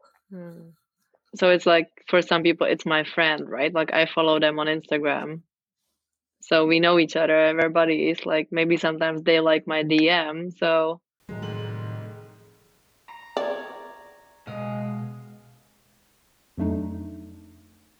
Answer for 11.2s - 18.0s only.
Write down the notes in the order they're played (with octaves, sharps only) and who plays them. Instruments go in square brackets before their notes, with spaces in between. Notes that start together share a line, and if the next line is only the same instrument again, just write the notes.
[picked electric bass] A2 D#3 F#3 [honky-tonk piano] G#3
[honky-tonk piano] F1 G#2 F#7
[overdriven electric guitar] A#5
[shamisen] D5 [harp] C#6 G#6
[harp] B2 D#5 F5 [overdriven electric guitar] G#3
[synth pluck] F2 F#3 A3 D4 D#4